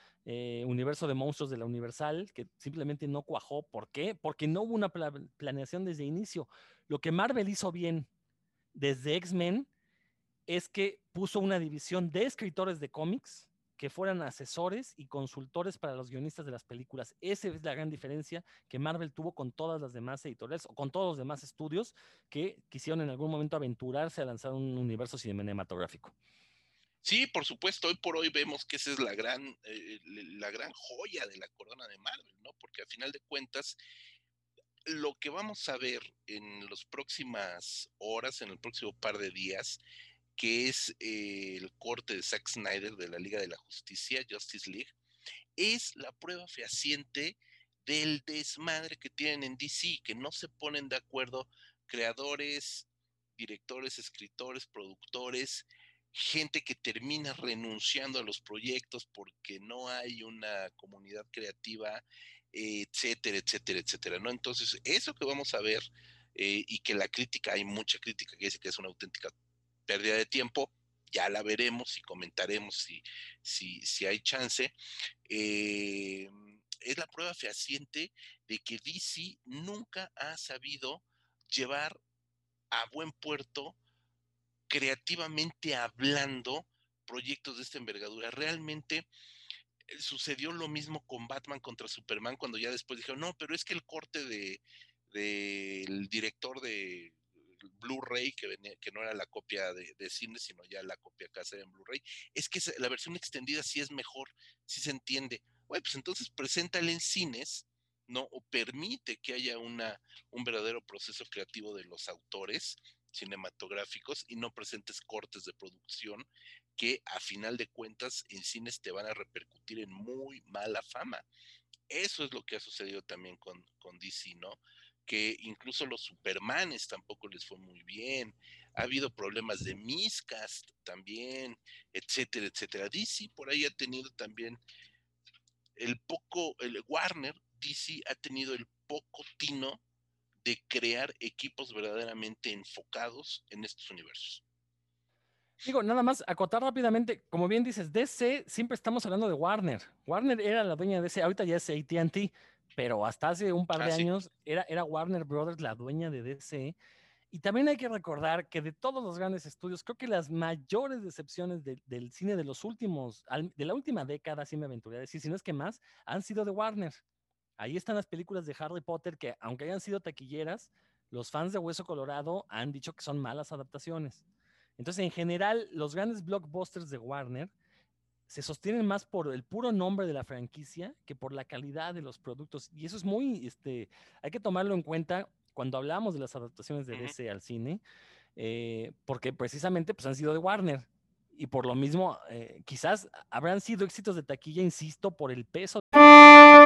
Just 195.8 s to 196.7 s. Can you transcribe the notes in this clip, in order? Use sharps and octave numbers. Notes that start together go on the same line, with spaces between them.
D4